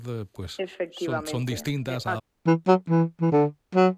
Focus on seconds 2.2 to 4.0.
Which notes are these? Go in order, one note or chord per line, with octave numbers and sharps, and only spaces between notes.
E3
F#3
E3
E3
D3
F#3